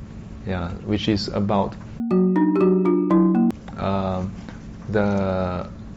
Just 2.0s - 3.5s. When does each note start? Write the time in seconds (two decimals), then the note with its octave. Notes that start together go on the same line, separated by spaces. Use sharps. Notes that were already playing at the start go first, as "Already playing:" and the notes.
Already playing: A#3
2.11 F#3 F#4
2.36 D4 D#4
2.56 G4
2.61 F#3 F#4
2.85 D4 F4
3.10 F#3 E4
3.35 A#3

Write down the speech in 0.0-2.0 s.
yeah, which is about